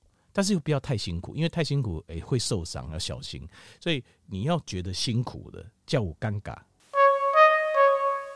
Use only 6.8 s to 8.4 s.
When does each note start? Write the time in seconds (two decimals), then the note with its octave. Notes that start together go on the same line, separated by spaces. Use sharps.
6.95 C#5
7.35 D#5
7.75 C#5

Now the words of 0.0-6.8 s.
但是又不要太辛苦，因为太辛苦诶会受伤，要小心。所以你要觉得辛苦的，叫我尴尬，